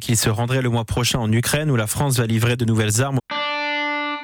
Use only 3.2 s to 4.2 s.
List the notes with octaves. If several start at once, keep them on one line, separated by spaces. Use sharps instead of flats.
D4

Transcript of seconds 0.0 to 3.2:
qu'il se rendrait le mois prochain en Ukraine où la France va livrer de nouvelles armes